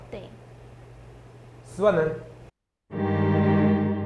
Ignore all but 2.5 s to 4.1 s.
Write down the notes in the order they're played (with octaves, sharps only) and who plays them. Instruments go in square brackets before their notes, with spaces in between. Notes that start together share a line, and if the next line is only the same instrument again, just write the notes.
[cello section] G2 D#3 G#3 G4